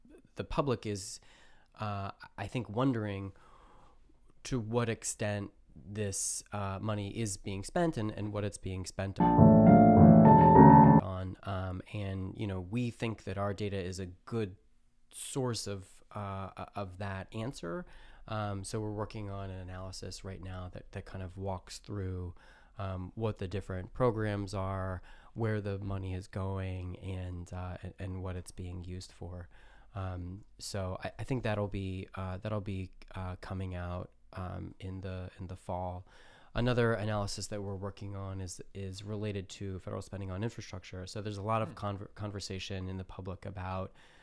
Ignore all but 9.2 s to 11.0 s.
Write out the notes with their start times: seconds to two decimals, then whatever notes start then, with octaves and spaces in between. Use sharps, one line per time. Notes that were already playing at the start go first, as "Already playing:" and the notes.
Already playing: A#1 A5
9.38 A2 E3
9.67 A#1 F5
9.97 A2 E3
10.25 E1 A5
10.41 A5
10.55 D2 C#3 A#5
10.70 A5
10.84 A5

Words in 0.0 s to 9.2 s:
the public is uh, I think wondering to what extent this uh, money is being spent and, and what it's being spent